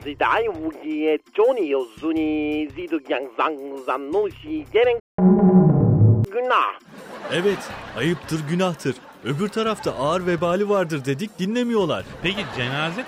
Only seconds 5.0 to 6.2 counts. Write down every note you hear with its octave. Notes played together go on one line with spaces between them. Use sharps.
F#3
G#3
F#3
F#3
D#3
C#3
A2
G#2
A2